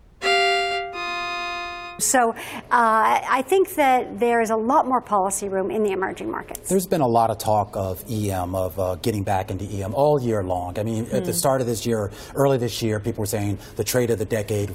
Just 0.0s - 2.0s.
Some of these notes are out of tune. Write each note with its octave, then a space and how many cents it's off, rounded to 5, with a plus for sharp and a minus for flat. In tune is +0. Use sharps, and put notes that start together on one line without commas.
G4 +0 F5 +0
F4 +0 D#6 +0